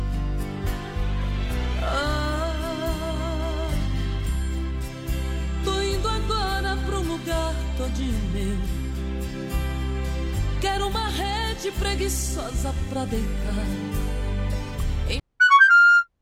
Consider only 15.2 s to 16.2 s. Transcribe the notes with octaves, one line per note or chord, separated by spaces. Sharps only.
F#6
C#6
G6
F6